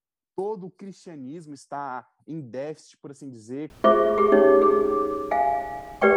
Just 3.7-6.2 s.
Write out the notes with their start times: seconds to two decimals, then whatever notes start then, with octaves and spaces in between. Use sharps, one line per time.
3.84 F4 G#4 C5 E5 C#6
4.18 G4 G#4
4.32 C#4 D#4 C#5
4.62 G#4
5.31 F5 G#5
6.01 G4 B4 D5 G5 C#6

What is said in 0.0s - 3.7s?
Todo o cristianismo está em déficit, por assim dizer,